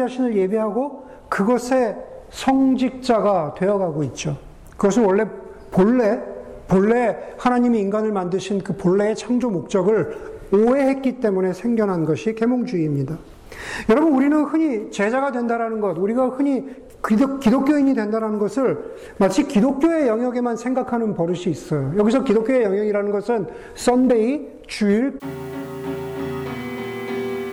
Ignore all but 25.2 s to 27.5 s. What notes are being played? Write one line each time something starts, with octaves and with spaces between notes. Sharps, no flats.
E2 C#3 G3 C#4
E2 C#3 G3 C#4
E2 C#3 G3 C#4
E2 C#3 G3 C#4
A#2 G3 B3
A#2 G3 B3
A#2 G3 B3